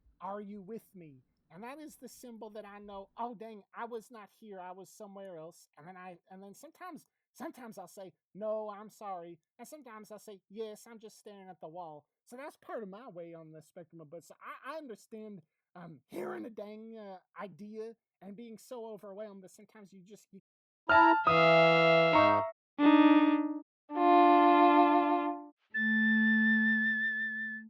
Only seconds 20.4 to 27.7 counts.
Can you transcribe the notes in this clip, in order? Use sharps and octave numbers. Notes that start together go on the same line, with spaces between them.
E4 A5 A#5 F6
E3 E5 F5 D#6
G#2 D#4 A#5 C#6
D4 D#4
D4 F4
A3 A6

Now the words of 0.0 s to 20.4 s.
"Are you with me?" And that is the symbol that I know. Oh dang, I was not here. I was somewhere else. And then I and then sometimes sometimes I'll say, "No, I'm sorry," and sometimes I'll say, "Yes, I'm just staring at the wall." So that's part of my way on the spectrum of but so I, I understand um, hearing a dang uh, idea and being so overwhelmed that sometimes you just you